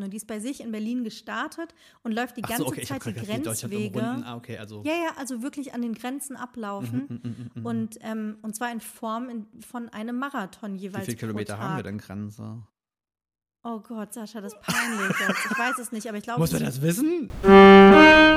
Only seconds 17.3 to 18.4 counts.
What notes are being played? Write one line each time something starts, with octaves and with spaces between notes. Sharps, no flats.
G3
D#4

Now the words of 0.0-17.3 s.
Und die ist bei sich in Berlin gestartet und läuft die ganze so, okay, Zeit die Grenzwege. Ah, okay, also. Ja, ja, also wirklich an den Grenzen ablaufen. Mhm, und, ähm, und zwar in Form in, von einem Marathon Wie jeweils. viele Kilometer haben wir denn Grenze? Oh Gott, Sascha, das ist peinlich jetzt. Ich weiß es nicht, aber ich glaube, Muss man das wissen?